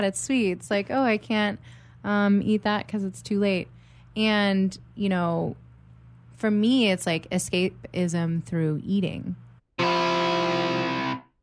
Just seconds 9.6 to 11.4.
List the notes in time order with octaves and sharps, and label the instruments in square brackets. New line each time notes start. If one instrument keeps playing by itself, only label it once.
[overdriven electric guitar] C3 E4 [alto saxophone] F3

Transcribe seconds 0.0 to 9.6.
It's sweet. It's like, oh, I can't um, eat that because it's too late. And you know, for me, it's like escapism through eating.